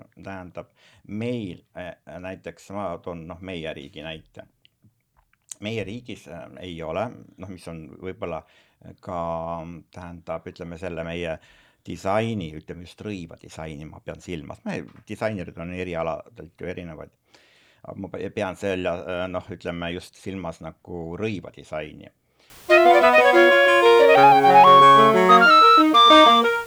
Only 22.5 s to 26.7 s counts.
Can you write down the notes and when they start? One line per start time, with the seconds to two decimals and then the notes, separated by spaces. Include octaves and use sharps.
22.69 F4 D#5
22.77 E5
22.85 B3 F5
22.93 D5
23.01 B3 E5
23.12 D#5
23.17 B3
23.23 C#5
23.33 F4 C#5
23.50 F4
23.66 F4
23.82 A#4
23.99 C#4 D5
24.07 D#5
24.15 C#3 G5
24.23 G#5
24.31 C#3 G5
24.43 G5
24.47 F#3
24.53 G#5
24.64 C#3 C#6
24.79 C#3
24.96 A3
25.13 F#3
25.29 A#3 D#6
25.40 F6
25.45 D#4 E6
25.61 A#4
25.78 D#4
25.93 A#3 D6
26.10 D#4
26.26 A#3
26.43 A#4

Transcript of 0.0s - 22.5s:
tähendab meil äh, näiteks, ma toon noh, meie riigi näite. meie riigis äh, ei ole, noh, mis on võib-olla ka tähendab, ütleme selle meie disaini, ütleme just rõiva disaini ma pean silmas, me disainerid on erialadelt ju erinevaid. ma pean selle noh, ütleme just silmas nagu rõiva disaini.